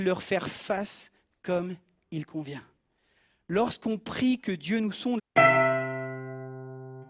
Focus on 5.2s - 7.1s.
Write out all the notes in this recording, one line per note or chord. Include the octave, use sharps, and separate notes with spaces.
C3 E5